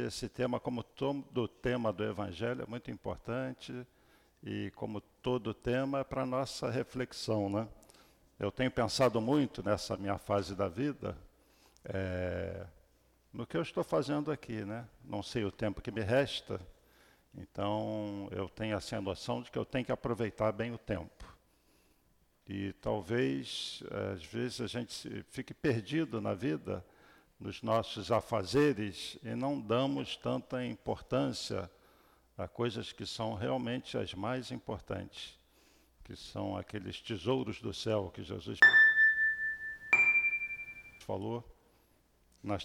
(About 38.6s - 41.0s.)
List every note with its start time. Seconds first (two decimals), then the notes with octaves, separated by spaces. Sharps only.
38.62 A6
39.93 D7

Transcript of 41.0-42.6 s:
falou, nós